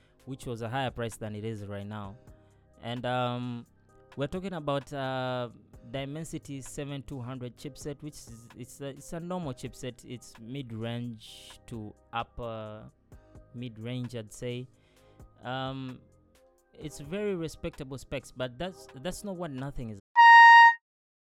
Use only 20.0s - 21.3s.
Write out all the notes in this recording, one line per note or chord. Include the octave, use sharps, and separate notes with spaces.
A#5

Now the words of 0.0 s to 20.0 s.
which was a higher price than it is right now. And um, we're talking about uh, Dimensity 7200 chipset, which is it's a, it's a normal chipset. It's mid-range to upper mid-range, I'd say. Um, it's very respectable specs, but that's that's not what nothing is